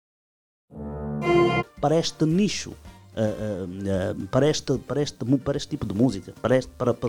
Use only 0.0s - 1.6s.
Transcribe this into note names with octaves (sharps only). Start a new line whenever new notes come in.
D2
C2 E3 F4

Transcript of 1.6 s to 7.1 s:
para este nicho. Eh, eh, para, este, para, este, para este tipo de música, para, este, para, para